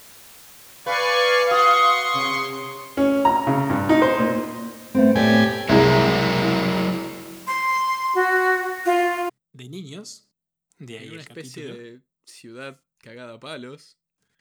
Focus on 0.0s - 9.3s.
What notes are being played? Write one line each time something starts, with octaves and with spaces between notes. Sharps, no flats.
B4 D5 F5 G#5 C#6
F#4 C6 C#6 D#6
C3
C#4
A#5
C#3
G2
D#4
C5
A#2
A3 B3 C4
A2 G4 C#5 D5 G#5
C2 F#3 G#3 E4 A#4
C6
F#4
F4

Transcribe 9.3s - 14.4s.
de niños. De ahí en una especie de ciudad cagada a palos.